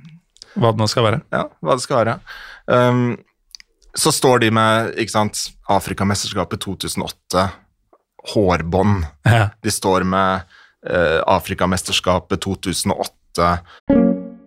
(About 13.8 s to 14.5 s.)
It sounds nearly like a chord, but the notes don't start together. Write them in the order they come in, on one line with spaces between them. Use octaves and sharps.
C#4 A3 A#3 F#3